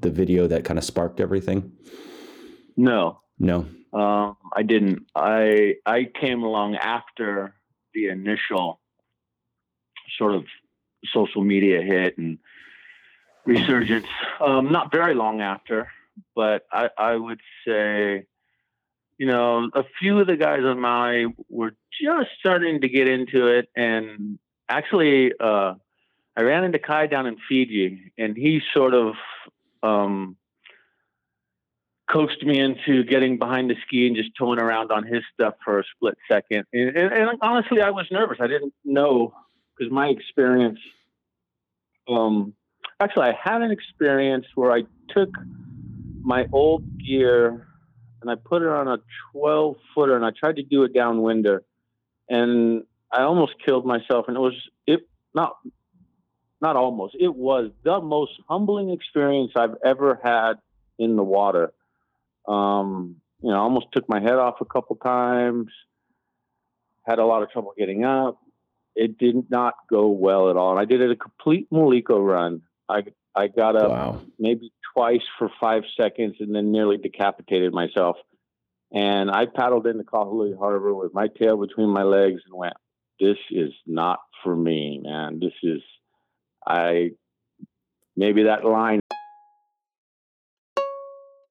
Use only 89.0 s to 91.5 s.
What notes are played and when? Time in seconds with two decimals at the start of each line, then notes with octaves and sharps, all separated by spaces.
89.11 G#5
90.77 C#5